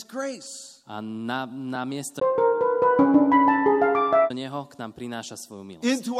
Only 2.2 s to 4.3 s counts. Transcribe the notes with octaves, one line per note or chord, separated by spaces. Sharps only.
C5
A#4
B4
B4
C#4
D4
B5
A5
G#4
F5
D6
E5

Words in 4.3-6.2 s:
neho k nám prináša svoju milosť. into